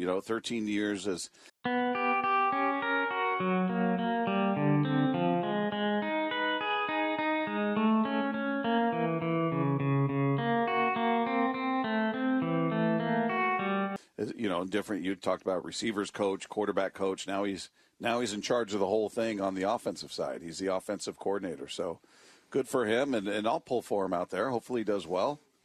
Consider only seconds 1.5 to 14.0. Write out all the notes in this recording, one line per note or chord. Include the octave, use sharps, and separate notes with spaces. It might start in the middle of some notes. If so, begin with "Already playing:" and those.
B3
G4
G4
C#4
A#4
F#4
F#3
A#3
A#3
G3
D3
C4
F3
G#3
G#3
D#4
B4
G#4
D#4
D#4
G#3
A3
C#4
C#4
A#3
E3
E3
C#3
C#3
C#3
A#3
F#4
A#3
C4
C4
A3
C4
E3
A3
A#3
F#4
G3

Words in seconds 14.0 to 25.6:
as you know, different. You talked about receivers coach, quarterback coach. Now he's now he's in charge of the whole thing on the offensive side. He's the offensive coordinator. So good for him, and and I'll pull for him out there. Hopefully, he does well.